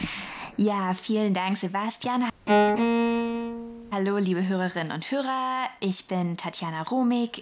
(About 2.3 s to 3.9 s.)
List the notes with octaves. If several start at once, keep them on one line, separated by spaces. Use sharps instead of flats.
G#3
A#3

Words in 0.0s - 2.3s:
Ja, vielen Dank, Sebastian.